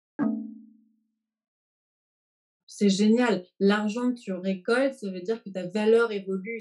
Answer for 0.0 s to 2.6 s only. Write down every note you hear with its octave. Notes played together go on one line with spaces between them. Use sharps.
A3 B3 C#4 D4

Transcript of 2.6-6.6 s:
C'est génial. L'argent que tu récoltes, ça veut dire que ta valeur évolue.